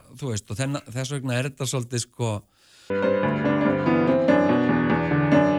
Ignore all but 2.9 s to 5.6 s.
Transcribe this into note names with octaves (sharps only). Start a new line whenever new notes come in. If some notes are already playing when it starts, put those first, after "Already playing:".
Already playing: G2 B4
G2 C5
D2
D3 D4
D4
G2 C4
E3 B3
E3 C4
F#2 D4
B2
E2
E2
D3
F#2 D4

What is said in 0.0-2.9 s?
þú veist, og þenna, þess vegna er þetta svolítið sko